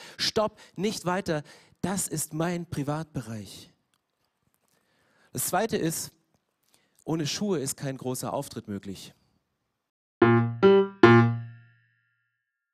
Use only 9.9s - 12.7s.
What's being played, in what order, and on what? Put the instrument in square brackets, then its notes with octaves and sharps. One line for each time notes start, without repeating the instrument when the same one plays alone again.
[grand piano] A#2
G3
A#2